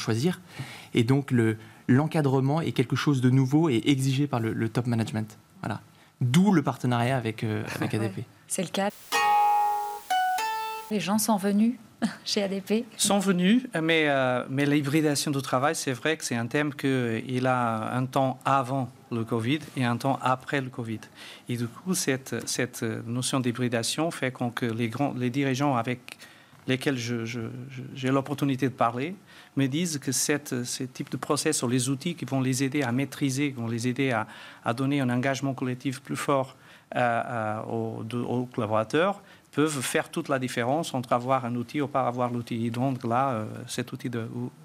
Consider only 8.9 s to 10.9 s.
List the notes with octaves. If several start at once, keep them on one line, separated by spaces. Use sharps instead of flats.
G#4 A#4 G#5 C#6
F#5
A4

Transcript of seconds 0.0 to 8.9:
choisir. Et donc le l'encadrement est quelque chose de nouveau et exigé par le, top management. Voilà. D'où le partenariat avec, euh, avec ADP. C'est le cas,